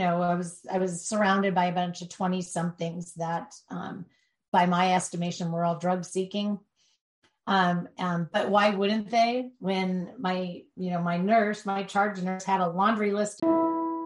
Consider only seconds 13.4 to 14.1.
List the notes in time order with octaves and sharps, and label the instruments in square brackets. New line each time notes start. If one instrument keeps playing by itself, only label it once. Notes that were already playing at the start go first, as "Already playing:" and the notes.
[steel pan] E4